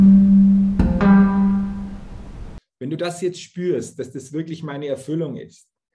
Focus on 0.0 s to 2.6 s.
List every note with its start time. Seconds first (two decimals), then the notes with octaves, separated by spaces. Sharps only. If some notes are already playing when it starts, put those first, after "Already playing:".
Already playing: G3
0.79 F3
1.01 G3